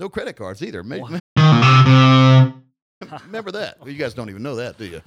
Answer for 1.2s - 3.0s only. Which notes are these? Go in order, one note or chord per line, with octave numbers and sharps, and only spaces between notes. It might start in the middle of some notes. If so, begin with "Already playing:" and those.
D#3
A#2
C3
C3